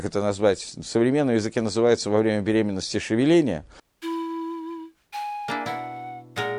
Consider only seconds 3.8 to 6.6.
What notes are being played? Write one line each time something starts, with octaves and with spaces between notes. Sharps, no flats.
E4
G#5
A#3 D4 E4
B2 E4 F#5
A#2 G#3 A#4 F#5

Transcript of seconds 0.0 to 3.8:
это назвать, в современном языке называется во время беременности шевеления